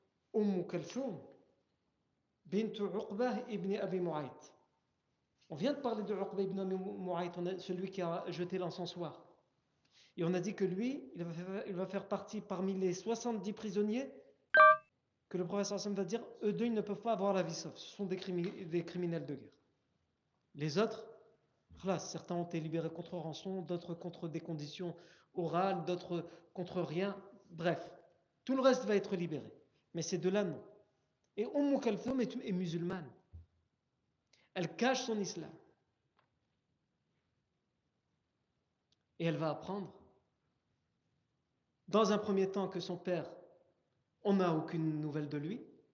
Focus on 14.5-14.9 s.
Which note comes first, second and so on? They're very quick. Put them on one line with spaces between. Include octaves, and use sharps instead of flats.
G6 D#5 D6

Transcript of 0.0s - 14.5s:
Umm Kalfoum bint Uqbah ibn Abi Mu'ayt. On vient de parler de Uqba ibn Mu'ayt, celui qui a jeté l'encensoir. Et on a dit que lui, il va, faire, partie parmi les 70 prisonniers